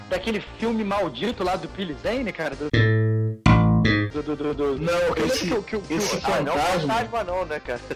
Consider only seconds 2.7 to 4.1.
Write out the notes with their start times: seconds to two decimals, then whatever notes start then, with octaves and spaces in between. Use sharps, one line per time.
2.73 A2
3.46 A1
3.85 G#2